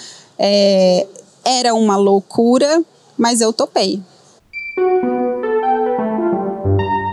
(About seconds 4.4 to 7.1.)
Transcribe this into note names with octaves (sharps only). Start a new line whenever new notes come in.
D7
F#4
B3
A4
G5
B4
A3
F4
G3
G2
A#5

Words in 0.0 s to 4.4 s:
É, era uma loucura, mas eu topei.